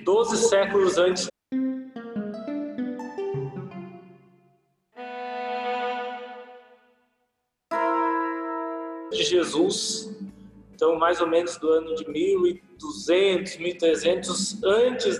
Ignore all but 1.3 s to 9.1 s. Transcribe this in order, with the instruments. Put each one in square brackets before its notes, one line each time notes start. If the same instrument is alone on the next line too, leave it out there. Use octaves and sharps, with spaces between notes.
[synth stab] C4
A#3
G#3
E5
D4
B3
A5
G4
C#3
F#3
F4
[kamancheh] A3 B3
[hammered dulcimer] E4 A#4 C5